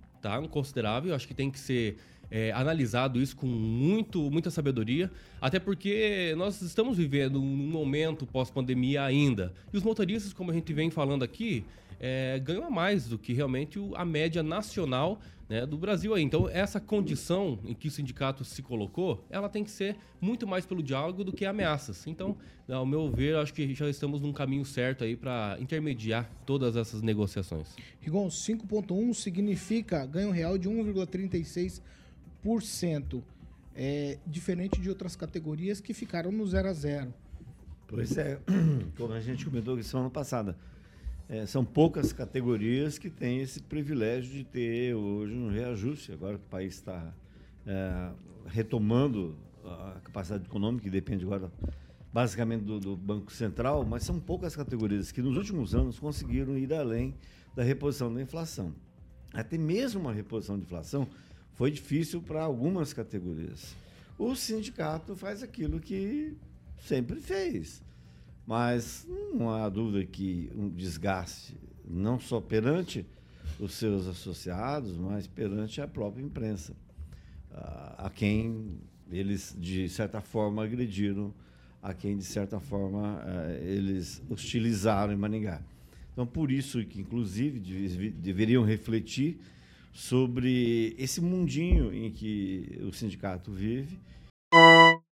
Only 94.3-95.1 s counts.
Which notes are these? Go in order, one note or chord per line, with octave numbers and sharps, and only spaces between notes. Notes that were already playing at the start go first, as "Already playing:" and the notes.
E3 B5